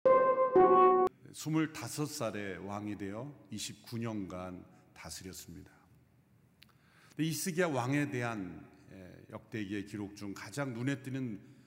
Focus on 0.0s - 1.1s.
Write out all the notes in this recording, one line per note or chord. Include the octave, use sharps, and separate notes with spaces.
C5
F#4